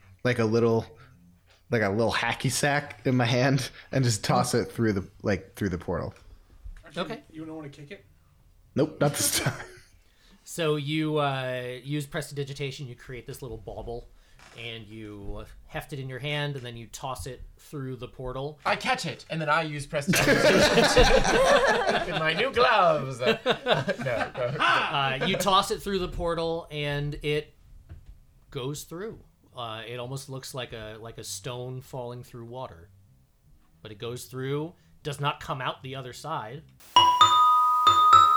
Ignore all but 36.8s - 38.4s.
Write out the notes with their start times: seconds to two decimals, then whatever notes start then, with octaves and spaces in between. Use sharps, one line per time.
36.96 B5
37.21 D#6
37.87 D#6
38.13 E6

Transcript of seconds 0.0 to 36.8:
like a little like a little hacky sack in my hand and just toss it through the like through the portal. Okay. You don't want to kick it? Nope, not this time. So you uh, use prestidigitation. You create this little bauble, and you heft it in your hand, and then you toss it through the portal. I catch it, and then I use prestidigitation in my new gloves. no, go, go. Uh, you toss it through the portal, and it goes through. Uh, it almost looks like a like a stone falling through water, but it goes through. Does not come out the other side.